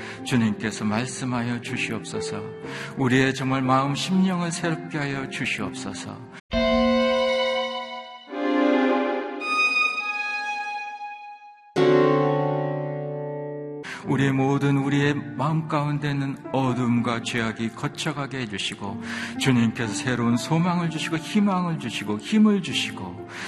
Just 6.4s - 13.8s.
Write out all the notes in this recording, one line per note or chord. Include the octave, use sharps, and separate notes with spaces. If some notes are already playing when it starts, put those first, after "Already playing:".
A#3 C5 E5 F#5 B5
C4 D4 F4 G4 G#4 D5
D#6
G#5
D3 C4 C#4 F#4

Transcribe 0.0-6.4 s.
주님께서 말씀하여 주시옵소서. 우리의 정말 마음, 심령을 새롭게 하여 주시옵소서.